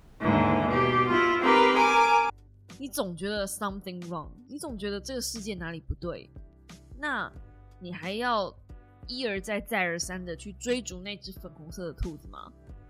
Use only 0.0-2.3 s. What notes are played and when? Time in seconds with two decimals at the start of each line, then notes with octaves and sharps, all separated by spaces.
0.20 D#2 G#2 D3 E3
0.66 B2 G4
1.07 E4 F4
1.39 C4 D#4 G4 A#4 B4
1.74 A#4 G#5 D6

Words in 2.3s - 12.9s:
你总觉得 something wrong，你总觉得这个世界哪里不对，那你还要一而再、再而三的去追逐那只粉红色的兔子吗？